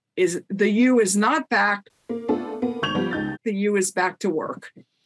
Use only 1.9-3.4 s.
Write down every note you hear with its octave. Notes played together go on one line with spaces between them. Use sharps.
A#3
A3 B3 D4 F4 A4
A#3 B3
G#1 C#6 G6 G#6 F7
F3 G3 B3
C#2 D#4 G6 A6